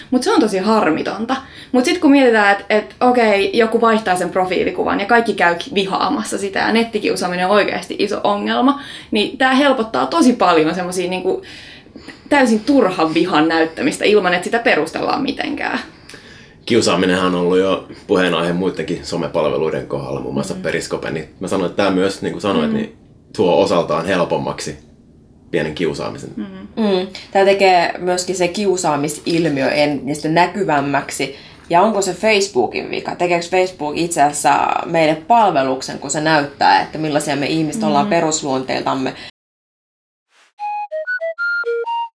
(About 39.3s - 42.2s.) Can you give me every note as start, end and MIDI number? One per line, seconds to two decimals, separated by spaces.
40.59 40.84 80
40.91 41.04 75
41.06 41.16 90
41.20 41.31 76
41.38 41.62 89
41.65 41.85 70
41.85 42.03 82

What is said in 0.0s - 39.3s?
mutta se on tosi harmitonta. Mutta sitten kun mietitään, että, että okei, joku vaihtaa sen profiilikuvan ja kaikki käy vihaamassa sitä ja nettikiusaaminen on oikeasti iso ongelma, niin tämä helpottaa tosi paljon semmoisia niinku, täysin turhan vihan näyttämistä ilman, että sitä perustellaan mitenkään. Kiusaaminenhan on ollut jo puheenaihe muidenkin somepalveluiden kohdalla, muun muassa mm. Periskope, niin mä sanoin, että tämä myös, niin kuin sanoit, mm. niin tuo osaltaan helpommaksi pienen kiusaamisen. Mm. Mm. Tämä tekee myöskin se kiusaamisilmiö entistä näkyvämmäksi. Ja onko se Facebookin vika? Tekeekö Facebook itse asiassa meille palveluksen, kun se näyttää, että millaisia me ihmiset ollaan perusluonteiltamme?